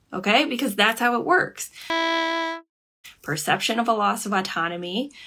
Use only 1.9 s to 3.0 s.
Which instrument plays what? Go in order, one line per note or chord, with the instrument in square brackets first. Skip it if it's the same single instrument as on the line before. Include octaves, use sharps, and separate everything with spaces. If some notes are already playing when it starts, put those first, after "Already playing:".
Already playing: [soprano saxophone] E4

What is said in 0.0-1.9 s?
Okay. Because that's how it works.